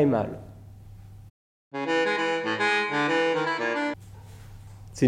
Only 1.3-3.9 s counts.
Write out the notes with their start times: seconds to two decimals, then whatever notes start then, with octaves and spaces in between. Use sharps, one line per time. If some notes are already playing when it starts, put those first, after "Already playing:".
1.73 C#3
1.86 E3
2.06 G#3
2.17 E3
2.45 A2
2.59 G#3
2.91 D3
3.08 E3
3.34 D#3
3.46 E4
3.59 A#2
3.75 D4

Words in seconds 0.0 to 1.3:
et mal.